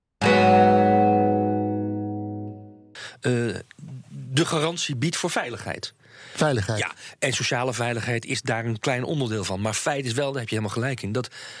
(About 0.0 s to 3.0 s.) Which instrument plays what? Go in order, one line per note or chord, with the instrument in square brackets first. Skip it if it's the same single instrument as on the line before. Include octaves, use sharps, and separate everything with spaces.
[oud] G#2 F#3 B3